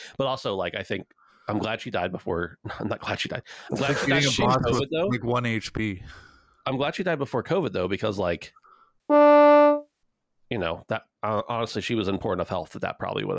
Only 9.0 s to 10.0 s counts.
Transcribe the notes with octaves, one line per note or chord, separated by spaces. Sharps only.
D4